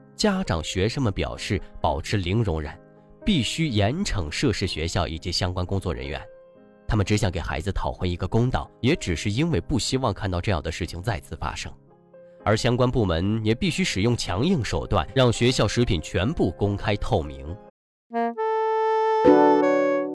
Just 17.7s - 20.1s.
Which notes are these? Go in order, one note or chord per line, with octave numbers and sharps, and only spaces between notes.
A#3
A4
D4 F#4 B4
C#5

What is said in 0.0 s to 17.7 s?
家长、学生们表示保持零容忍，必须严惩涉事学校以及相关工作人员。他们只想给孩子讨回一个公道，也只是因为不希望看到这样的事情再次发生。而相关部门也必须使用强硬手段，让学校食品全部公开透明，